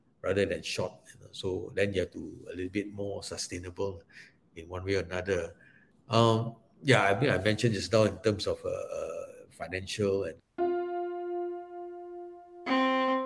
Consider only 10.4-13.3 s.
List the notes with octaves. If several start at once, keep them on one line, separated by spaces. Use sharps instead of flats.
F4
C4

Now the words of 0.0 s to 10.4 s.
rather than short. You know. So then you have to a little bit more sustainable in one way or another. Um, yeah, I mean, I mentioned just now in terms of uh, uh, financial and